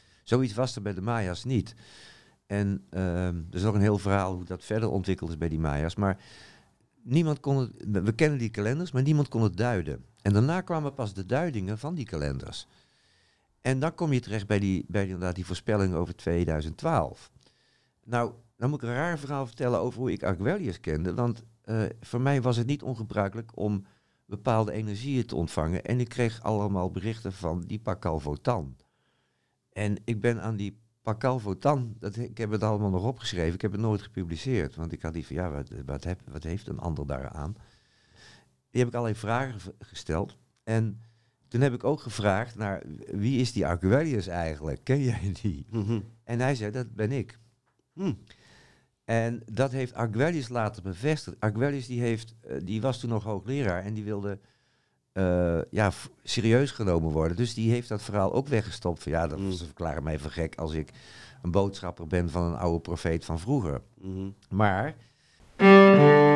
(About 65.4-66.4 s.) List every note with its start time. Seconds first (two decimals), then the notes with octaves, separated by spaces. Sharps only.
65.61 G3
65.97 D3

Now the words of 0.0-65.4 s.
Zoiets was er bij de Maya's niet. En ehm, er is nog een heel verhaal hoe dat verder ontwikkeld is bij die Maya's. Maar niemand kon het, we kennen die kalenders, maar niemand kon het duiden. En daarna kwamen pas de duidingen van die kalenders. En dan kom je terecht bij die, bij inderdaad die voorspelling over 2012. Nou, dan moet ik een raar verhaal vertellen over hoe ik Arguellius kende. Want uh, voor mij was het niet ongebruikelijk om bepaalde energieën te ontvangen. En ik kreeg allemaal berichten van die Pakal Votan. En ik ben aan die Pakal Votan, dat, ik heb het allemaal nog opgeschreven. Ik heb het nooit gepubliceerd. Want ik had die van, ja, wat, wat, heb, wat heeft een ander daaraan? Die heb ik allerlei vragen gesteld. En toen heb ik ook gevraagd naar wie is die Arguellius eigenlijk? Ken jij die? Mhm. En hij zei, dat ben ik. Hm. En dat heeft Arguellius later bevestigd. Arguellius die, heeft, eh, die was toen nog hoogleraar en die wilde eh, ja, serieus genomen worden. Dus die heeft dat verhaal ook weggestopt. Van, ja, dat, Mm. ze verklaren mij voor gek als ik een boodschapper ben van een oude profeet van vroeger. Mhm. Maar